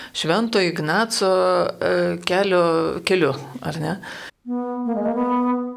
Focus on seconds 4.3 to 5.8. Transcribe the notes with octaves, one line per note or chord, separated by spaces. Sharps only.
B3
A#3
G#3
A#3
B3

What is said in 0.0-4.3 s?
Švento Ignaco e, kelio, keliu, ar ne?